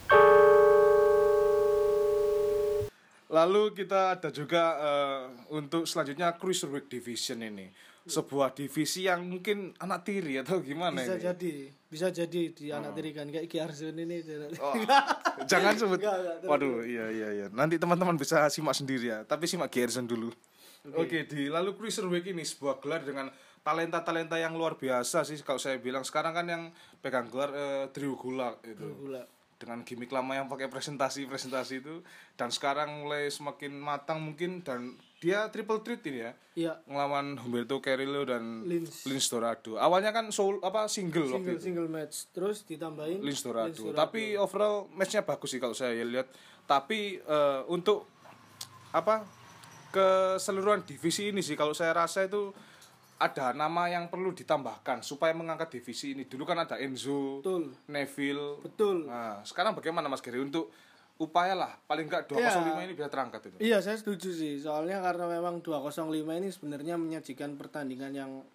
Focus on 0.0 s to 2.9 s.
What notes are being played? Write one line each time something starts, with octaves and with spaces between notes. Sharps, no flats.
G#4 A4 D5 C#6 G6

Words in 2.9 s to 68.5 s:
Lalu kita ada juga eh, untuk selanjutnya Cruiserweight Division ini. Sebuah divisi yang mungkin anak tiri atau gimana bisa ini? jadi bisa jadi di anak tirikan kayak Ki Arzon ini Oh, jangan sebut. Enggak, enggak, terus. Waduh, iya iya iya. Nanti teman-teman bisa simak sendiri ya. Tapi simak Gerson dulu. Oke, di lalu Cruiserweight ini sebuah gelar dengan talenta-talenta yang luar biasa sih kalau saya bilang. Sekarang kan yang pegang gelar eh, Drew Gulak itu. Gula. Dengan gimmick lama yang pakai presentasi-presentasi itu dan sekarang mulai semakin matang mungkin dan dia triple threat ini ya. Iya, Ngelawan Humberto Carrillo dan Lins. Lins Dorado. Awalnya kan soul apa single, waktu single itu. single match terus ditambahin Lins Dorado. Lins Dorado. Tapi overall matchnya bagus sih kalau saya lihat. Tapi eh, untuk apa keseluruhan divisi ini sih kalau saya rasa itu ada nama yang perlu ditambahkan supaya mengangkat divisi ini. Dulu kan ada Enzo, betul Neville. betul Nah, sekarang bagaimana Mas Geri untuk upaya lah paling enggak 205 Iya. ini bisa terangkat itu. Iya saya setuju sih soalnya karena memang 205 ini sebenarnya menyajikan pertandingan yang